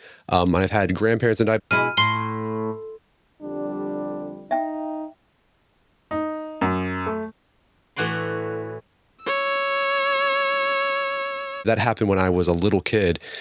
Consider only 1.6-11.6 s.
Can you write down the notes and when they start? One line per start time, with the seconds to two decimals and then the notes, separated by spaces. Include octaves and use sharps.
1.71 B2 G#3 E4 F6 D#7
1.97 A2 C6 C7 G7
3.42 F2 D3 G3 D4
4.51 D#4 E5 G5
6.11 D#4
6.61 F#2
7.06 A3
7.96 A2 E3 F#4 D5 C6
9.23 C#5 E6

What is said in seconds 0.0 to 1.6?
Um, I've had grandparents that died.